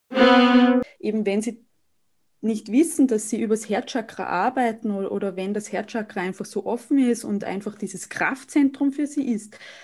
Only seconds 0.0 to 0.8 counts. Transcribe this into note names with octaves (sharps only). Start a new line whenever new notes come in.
B3 C4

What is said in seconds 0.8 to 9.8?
eben, wenn sie nicht wissen, dass sie übers Herzchakra arbeiten oder, oder wenn das Herzchakra einfach so offen ist und einfach dieses Kraftzentrum für sie ist,